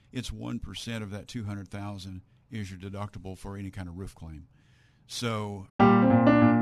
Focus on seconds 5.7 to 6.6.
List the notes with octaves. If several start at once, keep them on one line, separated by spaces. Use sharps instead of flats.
A#2 G3 G4
C4
A#2
D4
A#2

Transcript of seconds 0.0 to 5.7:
it's one percent of that two hundred thousand is your deductible for any kind of roof claim. So